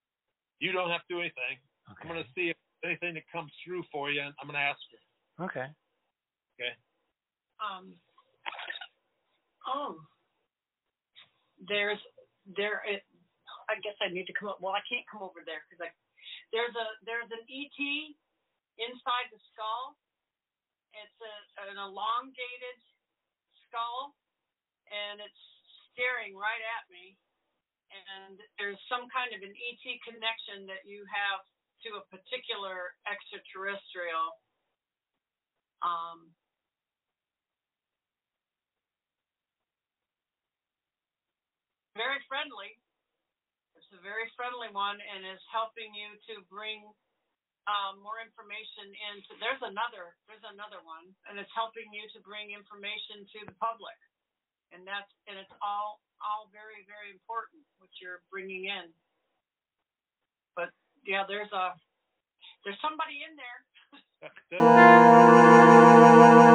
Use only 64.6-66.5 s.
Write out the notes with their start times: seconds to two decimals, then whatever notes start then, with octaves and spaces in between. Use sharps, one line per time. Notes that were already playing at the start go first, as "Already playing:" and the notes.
Already playing: E3 A#3
64.74 F4
65.06 F4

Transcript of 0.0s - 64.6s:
You don't have to do anything. I'm going to see if anything that comes through for you, and I'm going to ask you. Okay. Okay. Um, oh, there's there. It, I guess I need to come up. Well, I can't come over there because I there's a there's an ET inside the skull. It's a, an elongated skull, and it's staring right at me. And there's some kind of an ET connection that you have to a particular extraterrestrial. Um, very friendly. It's a very friendly one and is helping you to bring um, more information into. There's another. There's another one, and it's helping you to bring information to the public, and that's and it's all all very very important what you're bringing in. But yeah, there's a there's somebody in there.